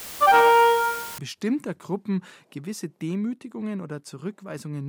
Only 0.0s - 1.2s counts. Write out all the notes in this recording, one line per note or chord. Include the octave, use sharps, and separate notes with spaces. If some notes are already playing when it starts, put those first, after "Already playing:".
D5
G5
A#4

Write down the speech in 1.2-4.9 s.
bestimmter Gruppen, gewisse Demütigungen oder Zurückweisungen